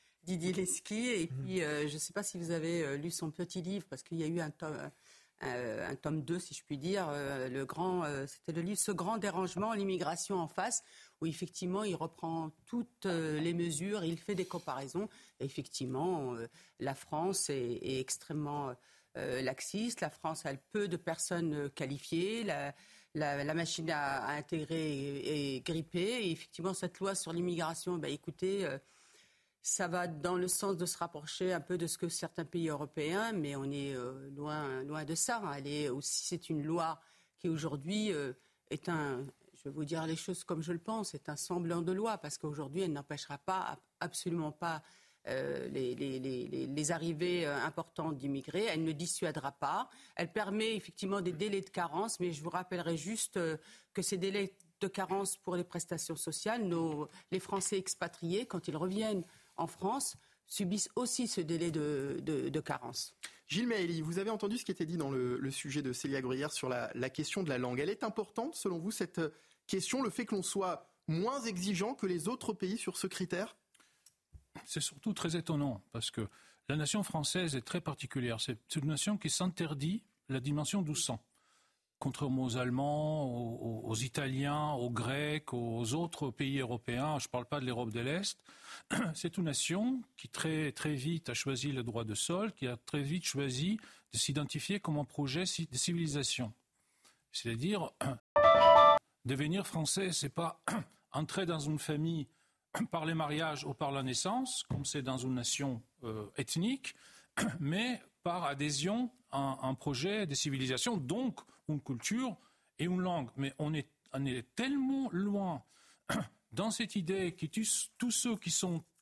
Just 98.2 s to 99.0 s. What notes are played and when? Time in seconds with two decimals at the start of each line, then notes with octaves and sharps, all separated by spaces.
98.36 D5
98.44 E5 D6
98.55 D5
98.60 B5
98.65 E5
98.75 A5 D6